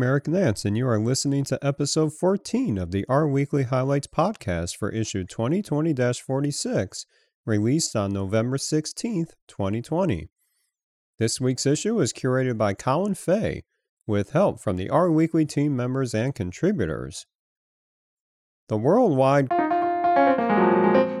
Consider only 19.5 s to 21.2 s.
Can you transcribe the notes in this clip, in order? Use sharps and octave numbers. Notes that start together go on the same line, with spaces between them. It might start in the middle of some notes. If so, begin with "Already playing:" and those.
F4
D#4
F4
F4
F4
C#4
C4
A#3
G#3
F#3
F3
F#3
G#3
C4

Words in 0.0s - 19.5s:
Eric Nance, and you are listening to episode 14 of the R Weekly Highlights podcast for issue 2020 46, released on November 16th, 2020. This week's issue is curated by Colin Fay, with help from the R Weekly team members and contributors. The worldwide